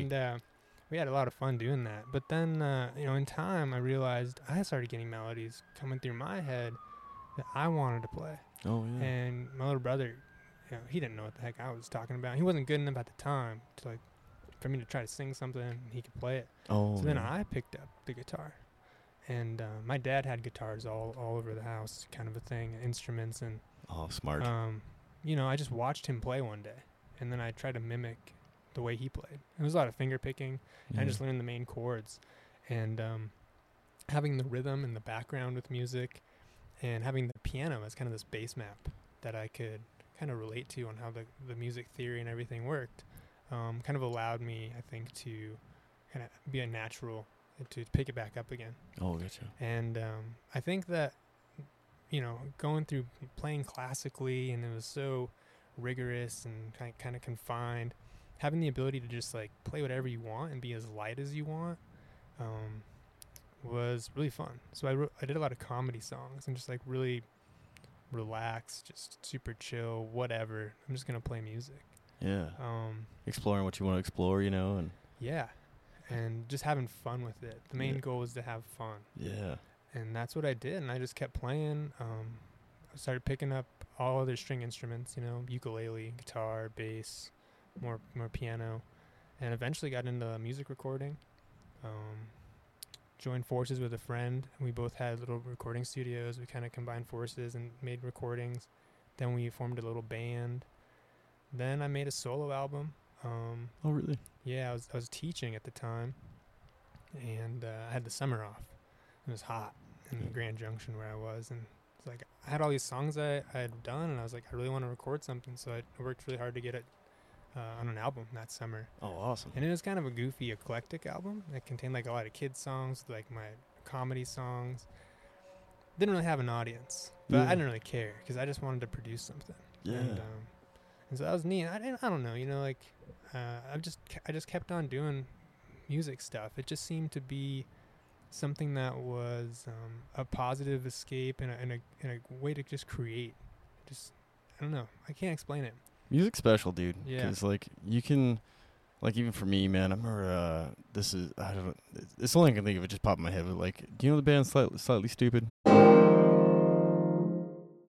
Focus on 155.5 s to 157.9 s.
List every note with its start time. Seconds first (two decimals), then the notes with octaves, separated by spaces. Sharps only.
155.66 D#3 F3 G3 G#3 C4